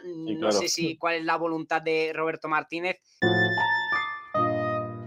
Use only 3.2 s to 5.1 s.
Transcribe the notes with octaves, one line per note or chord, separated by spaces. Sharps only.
A2 F3 F#4 A6
A5 A#5
D6 D#6 C7
G2 A#2 D#5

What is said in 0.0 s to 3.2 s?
no sé si cuál es la voluntad de Roberto Martínez